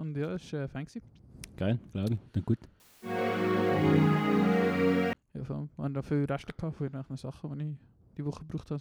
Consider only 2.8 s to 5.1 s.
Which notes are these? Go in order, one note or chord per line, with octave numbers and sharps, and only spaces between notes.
G#2 F#3 A#3 F#4
F#2 D#3 G#3 G#4
F#2 F#3 A#3 A#4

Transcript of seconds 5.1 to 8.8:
Ja, vor allem. Wir haben da viele Reste gehabt von irgendwelchen Sachen, die ich die Woche gebraucht habe.